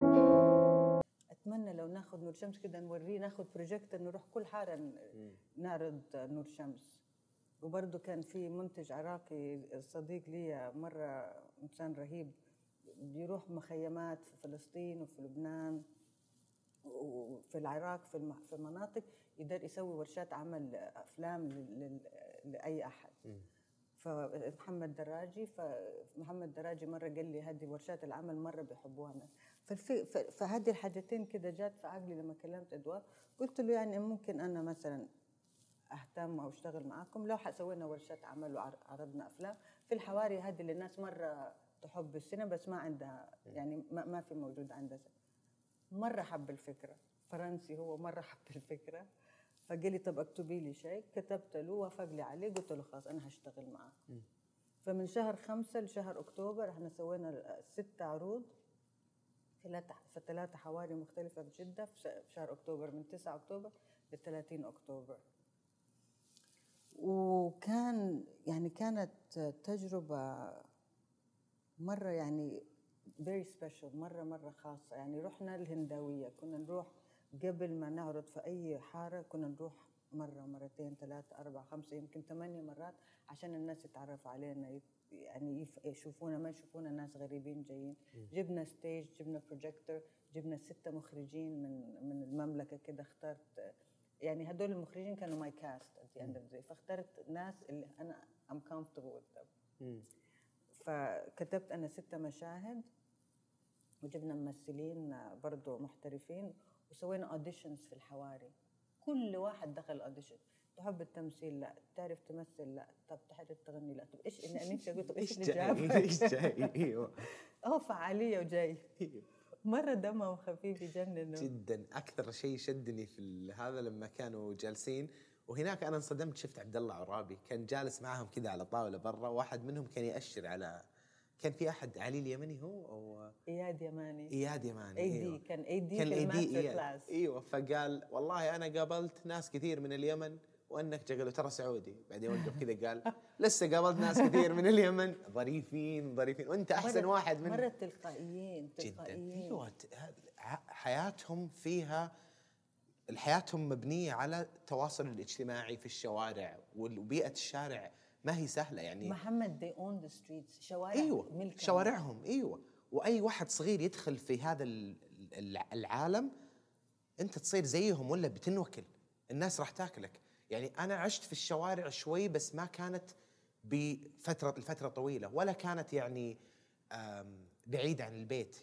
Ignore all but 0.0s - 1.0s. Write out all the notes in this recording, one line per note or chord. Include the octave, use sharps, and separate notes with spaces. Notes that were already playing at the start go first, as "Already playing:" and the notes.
E3 C#4
C4
E3 E4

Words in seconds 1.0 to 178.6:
أتمنى لو ناخذ نور شمس كده نوريه ناخذ بروجيكتور نروح كل حارة نعرض نور شمس. وبرضه كان في منتج عراقي صديق لي مرة إنسان رهيب بيروح مخيمات في فلسطين وفي لبنان وفي العراق في في مناطق يقدر يسوي ورشات عمل أفلام لأي أحد. فمحمد دراجي فمحمد دراجي مرة قال لي هذه ورشات العمل مرة بيحبوها. فهذه الحاجتين كده جات في عقلي لما كلمت أدوار. قلت له يعني ممكن أنا مثلا أهتم أو أشتغل معاكم لو سوينا ورشات عمل وعرضنا أفلام. في الحواري هذه اللي الناس مرة تحب السينما بس ما عندها يعني ما, ما في موجود عندها. مرة حب الفكرة. فرنسي هو مرة حب الفكرة. فقال لي طب اكتبي لي شيء. كتبت له وافق لي عليه قلت له خلاص أنا هشتغل معك فمن شهر خمسة لشهر أكتوبر إحنا سوينا ست عروض. ثلاث في ثلاثة حواري مختلفة في جدة في شهر أكتوبر من 9 أكتوبر ل 30 أكتوبر. وكان يعني كانت تجربة مرة يعني very special مرة مرة خاصة. يعني رحنا الهنداوية كنا نروح قبل ما نعرض في أي حارة كنا نروح مرة مرتين ثلاثة أربعة خمسة يمكن ثمانية مرات عشان الناس يتعرفوا علينا يعني يشوفونا. ما يشوفونا ناس غريبين جايين. جبنا stage جبنا بروجيكتور جبنا ستة مخرجين من من المملكة كده. اخترت يعني هدول المخرجين كانوا my cast day. فاخترت ناس اللي comfortable with them. فكتبت أنا ستة مشاهد. وجبنا ممثلين برضو محترفين وسوينا auditions في الحواري. كل واحد دخل audition تحب التمثيل؟ لا. تعرف تمثل؟ لا. طب تعرف تغني؟ لا. طب إيش نفسي أقول طب إيش اللي جابك إيش جاي؟ إيوه. آه فعالية وجاي. أيوه. مرة دمهم خفيف يجننوا جدا. أكثر شيء شدني في هذا لما كانوا جالسين وهناك أنا انصدمت شفت عبد الله عرابي. كان جالس معاهم كذا على طاولة برا واحد منهم كان يأشر على كان في أحد علي اليمني هو أو إياد يماني. إياد يماني أيوة. كان AD كان في AD الماستر إياد. كلاس. أيوه فقال والله أنا قابلت ناس كثير من اليمن وأنك جغله ترى سعودي. بعدين وقف كذا قال لسه قابلت ناس كثير من اليمن. ظريفين ظريفين. وأنت أحسن مرة- واحد من مرة تلقائيين جدا. تلقائيين. أيوه هذا- ح- حياتهم فيها حياتهم مبنية على التواصل الاجتماعي في الشوارع وبيئة الشارع. ما هي سهلة يعني. محمد they own the streets. شوارع أيوه ملكهم. شوارعهم أيوه. وأي واحد صغير يدخل في هذا ال- ال- العالم أنت تصير زيهم ولا بتنوكل. الناس راح تاكلك. يعني أنا عشت في الشوارع شوي بس ما كانت بفترة الفترة طويلة ولا كانت يعني آم، بعيدة عن البيت.